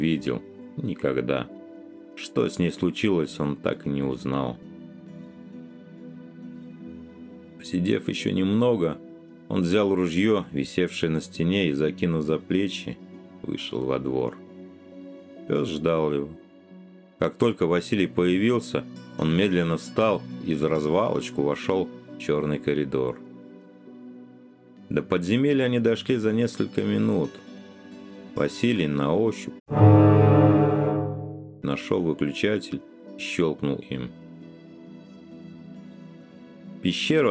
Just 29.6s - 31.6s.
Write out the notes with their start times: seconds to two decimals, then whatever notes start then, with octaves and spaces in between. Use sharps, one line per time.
29.71 G#2 D3